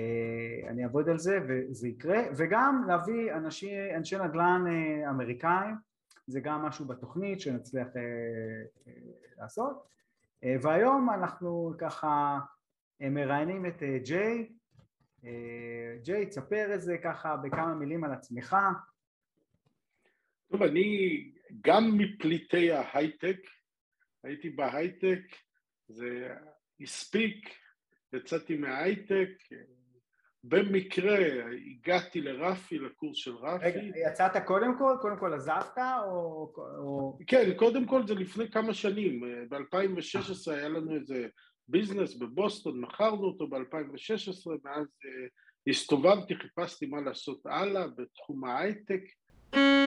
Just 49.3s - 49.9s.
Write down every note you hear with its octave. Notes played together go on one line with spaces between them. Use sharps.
C#4